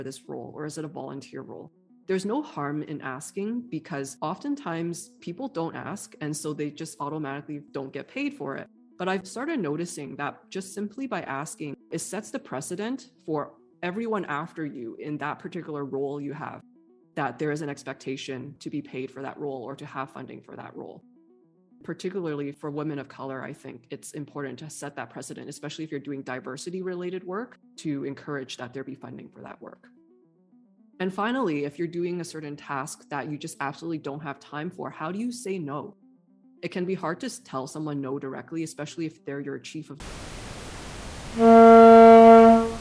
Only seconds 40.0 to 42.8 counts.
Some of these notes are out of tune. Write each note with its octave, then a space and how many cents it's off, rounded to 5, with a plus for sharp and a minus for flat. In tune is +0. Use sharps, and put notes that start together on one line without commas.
A#3 -40